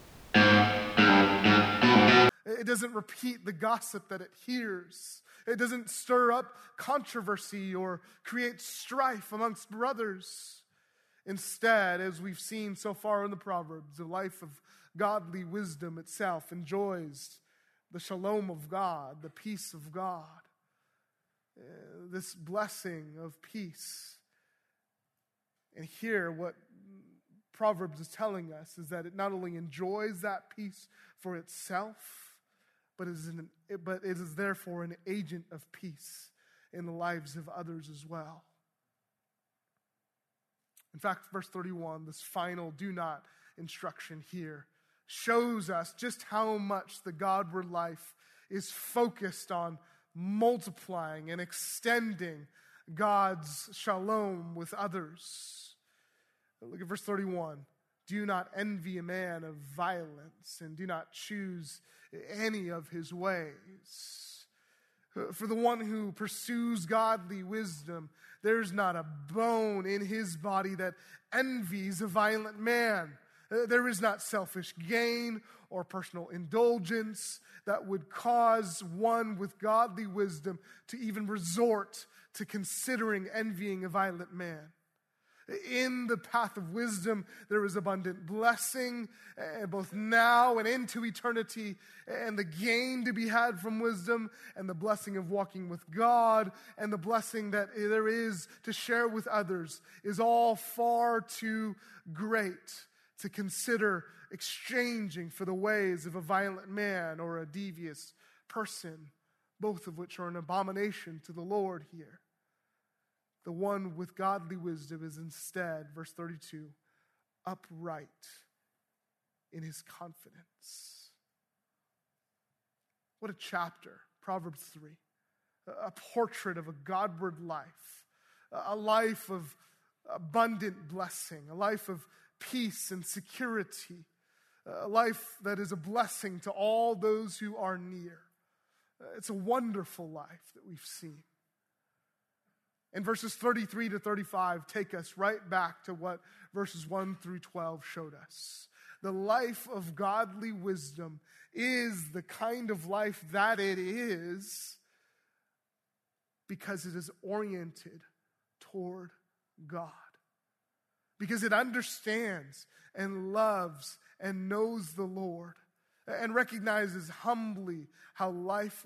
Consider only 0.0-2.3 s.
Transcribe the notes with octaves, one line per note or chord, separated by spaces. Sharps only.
G#2
G#2
G2
G#2
B2
G#2
B2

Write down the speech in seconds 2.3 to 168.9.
It doesn't repeat the gossip that it hears. It doesn't stir up controversy or create strife amongst brothers. Instead, as we've seen so far in the Proverbs, the life of godly wisdom itself enjoys the shalom of God, the peace of God. Uh, this blessing of peace. And here, what Proverbs is telling us is that it not only enjoys that peace for itself, but, is an, but it is therefore an agent of peace in the lives of others as well. In fact, verse 31, this final do not instruction here, shows us just how much the Godward life is focused on multiplying and extending God's shalom with others. Look at verse 31. Do not envy a man of violence, and do not choose any of his ways. For the one who pursues godly wisdom, there's not a bone in his body that envies a violent man. There is not selfish gain or personal indulgence that would cause one with godly wisdom to even resort to considering envying a violent man. In the path of wisdom, there is abundant blessing, uh, both now and into eternity, and the gain to be had from wisdom, and the blessing of walking with God, and the blessing that there is to share with others is all far too great to consider exchanging for the ways of a violent man or a devious person, both of which are an abomination to the Lord here. The one with godly wisdom is instead, verse 32, upright in his confidence. What a chapter, Proverbs 3. A portrait of a Godward life, a life of abundant blessing, a life of peace and security, a life that is a blessing to all those who are near. Uh, it's a wonderful life that we've seen. And verses 33 to 35 take us right back to what verses 1 through 12 showed us. The life of godly wisdom is the kind of life that it is because it is oriented toward God. Because it understands and loves and knows the Lord and recognizes humbly how life